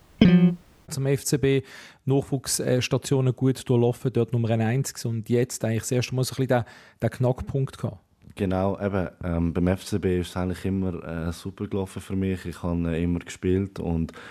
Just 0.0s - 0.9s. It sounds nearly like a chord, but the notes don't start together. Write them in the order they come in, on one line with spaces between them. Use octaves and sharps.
A3 F3 F#3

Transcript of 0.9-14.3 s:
zum FCB, Nachwuchsstationen gut durchlaufen, dort Nummer 1 und jetzt eigentlich das erste Mal so ein bisschen den, den Knackpunkt gehabt. Genau, eben, ähm, beim FCB ist es eigentlich immer äh, super gelaufen für mich. Ich habe äh, immer gespielt und